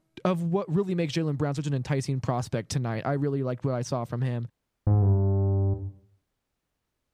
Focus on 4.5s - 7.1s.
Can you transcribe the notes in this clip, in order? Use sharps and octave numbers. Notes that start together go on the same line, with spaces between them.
G#2
G2